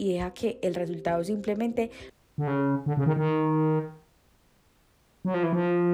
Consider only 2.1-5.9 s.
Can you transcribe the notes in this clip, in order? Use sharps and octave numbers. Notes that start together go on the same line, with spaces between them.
D3
C#3
D3
C#3
D#3
D#3
F#3
F3
E3
F3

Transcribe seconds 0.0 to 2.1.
y deja que el resultado simplemente